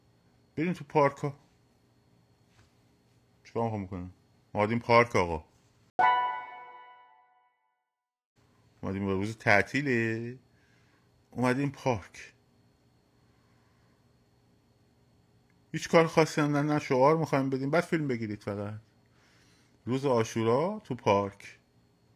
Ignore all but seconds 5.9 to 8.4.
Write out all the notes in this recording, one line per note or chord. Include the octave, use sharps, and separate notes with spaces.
F#5 A5 B5